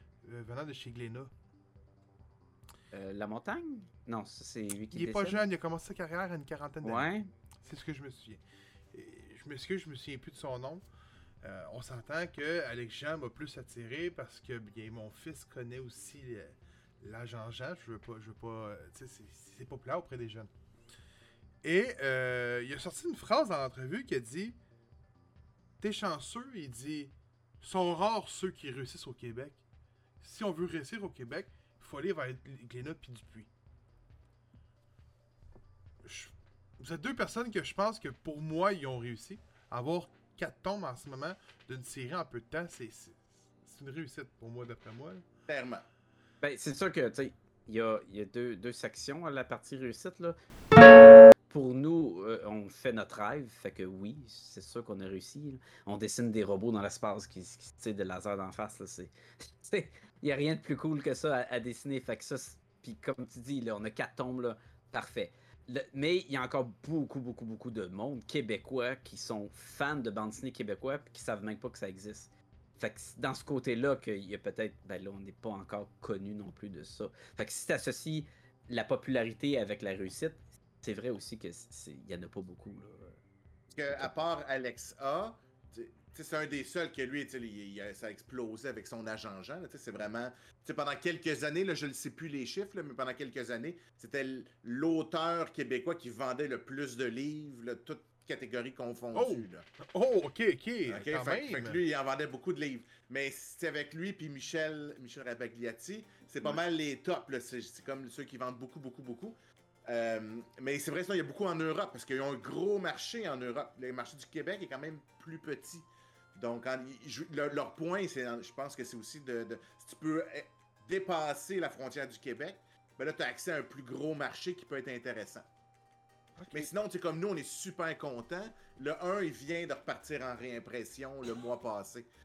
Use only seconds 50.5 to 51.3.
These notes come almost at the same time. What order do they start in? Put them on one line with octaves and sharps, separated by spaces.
A4 A#3 C#5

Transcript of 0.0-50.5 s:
euh, venant de chez Glénat. Euh, la montagne? Non, c'est lui qui Il est pas jeune, il a commencé sa carrière à une quarantaine d'années. Ouais. C'est ce que je me souviens. Et je m'excuse, je me souviens plus de son nom. Euh, on s'entend que Alex Jean m'a plus attiré parce que bien mon fils connaît aussi l'agent Jean. Je veux pas, je veux pas, euh, tu sais, c'est- populaire auprès des jeunes. Et euh, il a sorti une phrase dans l'entrevue qui a dit T'es chanceux, il dit sont rares ceux qui réussissent au Québec. Si on veut réussir au Québec, il faut aller vers Glénat puis Dupuis. Je- Vous êtes deux personnes que je pense que pour moi, ils ont réussi. Avoir quatre tombes en ce moment d'une série en peu de temps, c'est une réussite pour moi, d'après moi. là. Clairement. Ben, c'est sûr que, tu sais, il y a, y a deux, deux sections à la partie réussite, là.